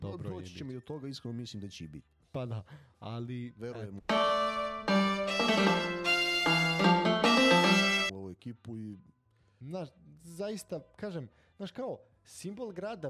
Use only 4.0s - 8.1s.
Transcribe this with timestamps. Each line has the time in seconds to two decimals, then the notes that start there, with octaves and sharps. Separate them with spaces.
4.09 A3 D5
4.88 G3 D5
5.27 E5
5.39 A#3
5.48 A3
5.57 G3
5.67 F3
6.05 F5
6.46 E3
6.79 G3
6.84 F3
7.05 A3
7.24 A#3 E5
7.37 C4
7.51 F3
7.64 G3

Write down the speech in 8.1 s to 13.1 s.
u ovu ekipu i Znaš, zaista, kažem, znaš kao, simbol grada